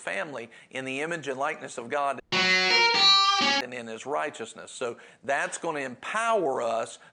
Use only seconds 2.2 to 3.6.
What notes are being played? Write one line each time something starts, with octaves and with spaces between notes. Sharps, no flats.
F#3
A#4
G4
C#4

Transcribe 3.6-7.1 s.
and in his righteousness. So that's going to empower us